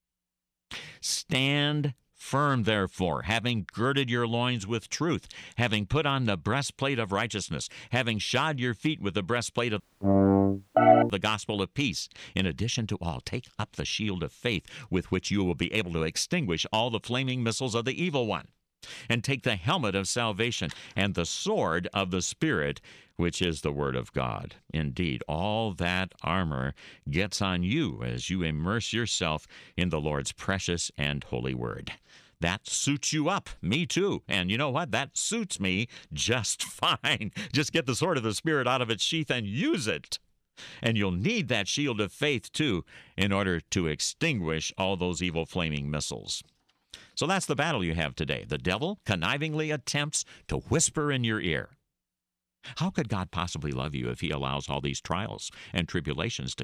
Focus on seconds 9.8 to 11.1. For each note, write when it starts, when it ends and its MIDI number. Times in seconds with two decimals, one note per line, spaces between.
10.02 10.50 43
10.76 11.05 46
10.76 11.05 62
10.76 11.02 76
10.76 11.02 78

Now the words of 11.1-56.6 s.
the gospel of peace. In addition to all, take up the shield of faith with which you will be able to extinguish all the flaming missiles of the evil one. And take the helmet of salvation and the sword of the Spirit, which is the Word of God. Indeed, all that armor gets on you as you immerse yourself in the Lord's precious and holy Word. That suits you up. Me too. And you know what? That suits me just fine. Just get the sword of the Spirit out of its sheath and use it. And you'll need that shield of faith too in order to extinguish all those evil flaming missiles. So that's the battle you have today. The devil connivingly attempts to whisper in your ear. How could God possibly love you if he allows all these trials and tribulations to